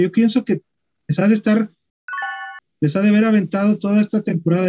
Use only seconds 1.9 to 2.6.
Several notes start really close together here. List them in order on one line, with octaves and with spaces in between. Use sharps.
F#6 C#6 A6 G5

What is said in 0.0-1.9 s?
Yo pienso que les ha de estar,